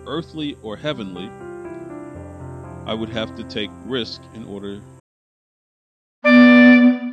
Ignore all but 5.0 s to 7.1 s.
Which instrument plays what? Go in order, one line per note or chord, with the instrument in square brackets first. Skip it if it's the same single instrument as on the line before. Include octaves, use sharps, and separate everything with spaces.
[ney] B3 [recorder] D5